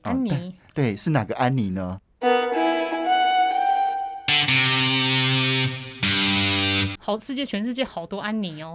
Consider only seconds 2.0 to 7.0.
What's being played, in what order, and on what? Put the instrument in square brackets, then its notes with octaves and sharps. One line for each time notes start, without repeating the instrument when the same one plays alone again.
[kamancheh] B3 A#4
E4 G#5
F#5
G5
[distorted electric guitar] D3
C3
G2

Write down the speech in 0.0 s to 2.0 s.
安妮，对，是哪个安妮呢？